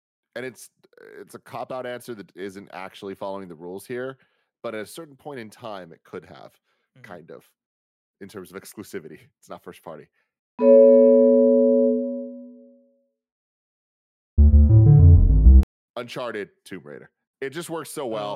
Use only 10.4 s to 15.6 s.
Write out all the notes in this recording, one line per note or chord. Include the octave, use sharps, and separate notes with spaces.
B3 A4 C#5
D2
D2
A2
D3
F2
E1
G#1
C2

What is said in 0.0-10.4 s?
and it's it's a cop out answer that isn't actually following the rules here. But at a certain point in time, it could have Mhm. kind of in terms of exclusivity. It's not first party.